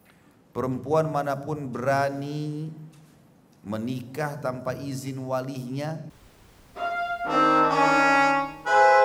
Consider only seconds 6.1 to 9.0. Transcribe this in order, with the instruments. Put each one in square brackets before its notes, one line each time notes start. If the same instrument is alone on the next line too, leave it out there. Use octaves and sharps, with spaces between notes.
[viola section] F5
[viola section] D#3 D4 [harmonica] C4
[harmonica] C#4
[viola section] G#4 C5 E5 [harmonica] B4 G#5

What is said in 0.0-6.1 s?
Perempuan mana pun berani menikah tanpa izin walinya,